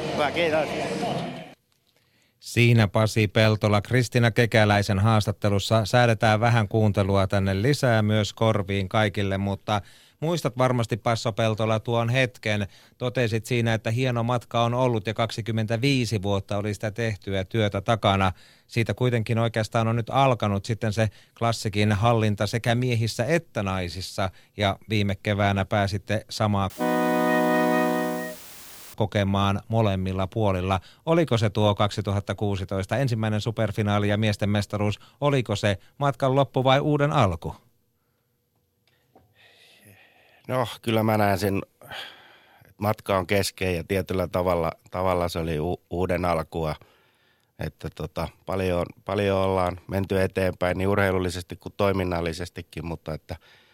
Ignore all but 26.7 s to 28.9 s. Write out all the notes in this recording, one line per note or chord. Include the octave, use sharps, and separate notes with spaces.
F3 B3 D#4 F#4 B4 D#5